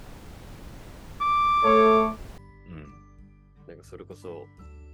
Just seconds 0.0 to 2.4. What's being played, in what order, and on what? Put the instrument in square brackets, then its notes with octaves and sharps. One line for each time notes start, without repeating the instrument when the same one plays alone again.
[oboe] D6
[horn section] A3 A4 C#5